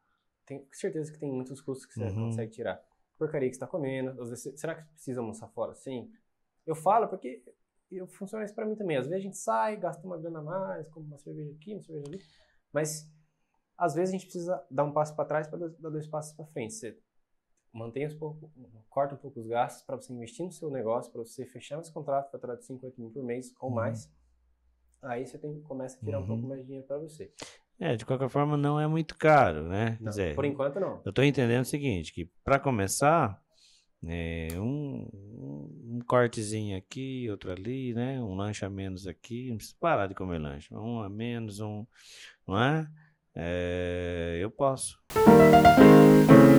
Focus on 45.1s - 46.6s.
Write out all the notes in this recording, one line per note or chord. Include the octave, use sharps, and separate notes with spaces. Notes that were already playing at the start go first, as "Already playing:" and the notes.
A4
D#3 G3 A#3 A#4
E5
F5
F5
D#3 G#3 C4
C#3 E3 A3 C4